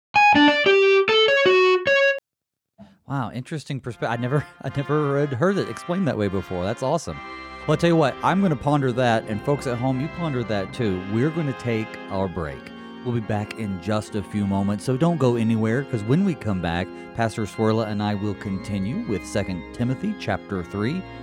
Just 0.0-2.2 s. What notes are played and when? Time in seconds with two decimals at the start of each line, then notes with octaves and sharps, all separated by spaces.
0.16 G#5
0.35 D4
0.48 D5
0.66 G4
1.09 A4
1.28 C#5
1.46 F#4
1.87 C#5